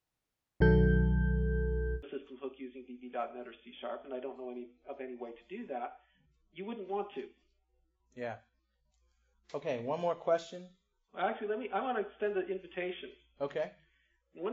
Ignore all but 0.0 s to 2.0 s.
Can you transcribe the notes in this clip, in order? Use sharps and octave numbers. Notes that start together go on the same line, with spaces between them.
B1 D#3 F#3 A4 G6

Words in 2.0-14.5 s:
system hook using VB.NET or C Sharp, and I don't know any of any way to do that, you wouldn't want to. Yeah. Okay, one more question. Well, actually, let me. I want to extend the invitation. Okay. One